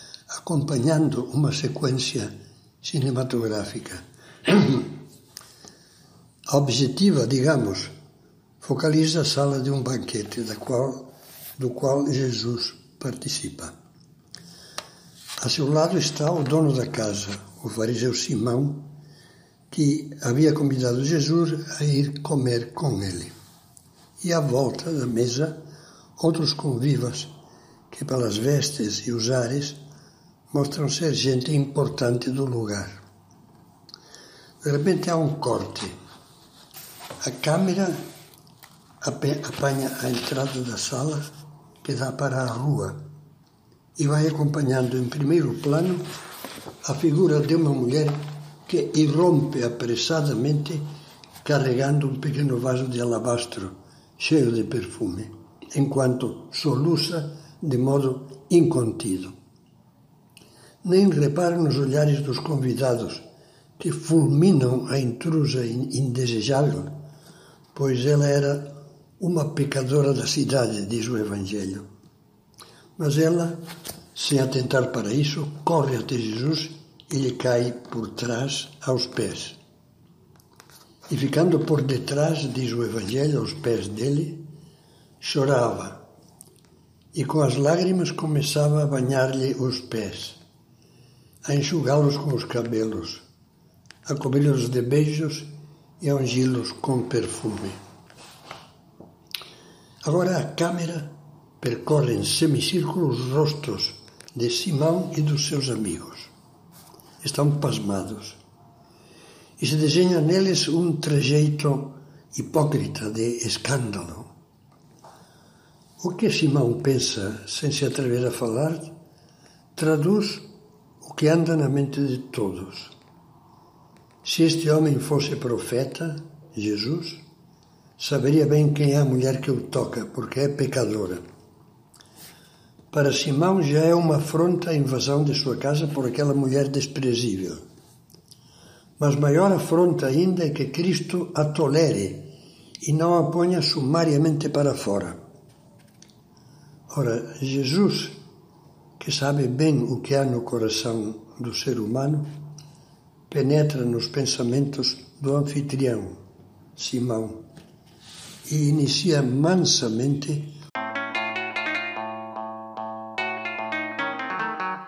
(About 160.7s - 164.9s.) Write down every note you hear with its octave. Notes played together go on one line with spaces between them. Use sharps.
A2 C4
C#4
A2 F4
F#4
A2 F4
D#4
F4
A2
A2
A2
A2 F#4
F4
A2
D#4
D#3 C#4
C4
F#3
D#3 A3
F#3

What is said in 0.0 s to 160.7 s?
acompanhando uma sequência cinematográfica. A objetiva, digamos, focaliza a sala de um banquete da qual, do qual Jesus participa. A seu lado está o dono da casa, o fariseu Simão, que havia convidado Jesus a ir comer com ele. E à volta da mesa outros convivas que, pelas vestes e usares, mostram ser gente importante do lugar. De repente há um corte. A câmera apanha a entrada da sala que dá para a rua e vai acompanhando em primeiro plano a figura de uma mulher que irrompe apressadamente carregando um pequeno vaso de alabastro cheio de perfume enquanto soluça de modo incontido. Nem repara nos olhares dos convidados, que fulminam a intrusa indesejável, pois ela era uma pecadora da cidade, diz o Evangelho. Mas ela, sem atentar para isso, corre até Jesus e lhe cai por trás aos pés. E ficando por detrás, diz o Evangelho, aos pés dele, chorava e com as lágrimas começava a banhar-lhe os pés, a enxugá-los com os cabelos, a cobri-los de beijos e a ungí-los com perfume. Agora a câmera percorre em semicírculo os rostos de Simão e dos seus amigos. Estão pasmados. E se desenha neles um trejeito hipócrita de escândalo o que Simão pensa sem se atrever a falar traduz o que anda na mente de todos. Se este homem fosse profeta, Jesus, saberia bem quem é a mulher que o toca, porque é pecadora. Para Simão já é uma afronta a invasão de sua casa por aquela mulher desprezível. Mas maior afronta ainda é que Cristo a tolere e não a ponha sumariamente para fora. Ora, Jesus, que sabe bem o que há no coração do ser humano, penetra nos pensamentos do anfitrião, Simão, e inicia mansamente